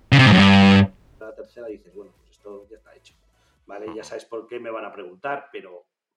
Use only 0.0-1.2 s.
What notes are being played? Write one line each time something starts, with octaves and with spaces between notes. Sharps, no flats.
C#3
C3
G#2
F#2
G2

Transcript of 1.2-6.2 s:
la tercera dices, bueno, pues esto ya está hecho. ¿Vale? Ya sabes por qué me van a preguntar, pero